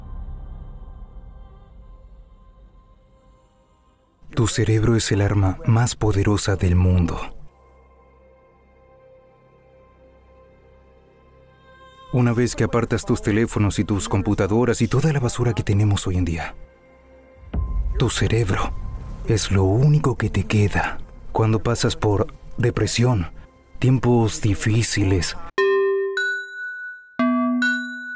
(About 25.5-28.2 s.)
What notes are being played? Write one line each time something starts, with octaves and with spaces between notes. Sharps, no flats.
G4
F#6
B3
F#6